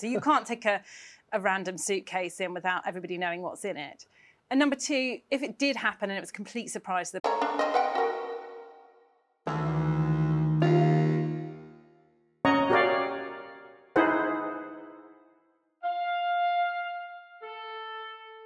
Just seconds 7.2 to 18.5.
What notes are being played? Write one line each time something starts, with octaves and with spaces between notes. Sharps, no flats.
A3 C#5 A#5
D4
C4 D#5
B4 F#5 G5
F#4 A#4
D2 D#3 E3
D#2 F4
C#4 C#5 D#5 F#5 A#5 C#6
F#4 G4 A#4 C#5 D5 F5
D#4 E4 G#4 B4 C5 F#5
F5
A4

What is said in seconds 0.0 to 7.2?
So you can't take a, a random suitcase in without everybody knowing what's in it. And number two, if it did happen and it was a complete surprise to the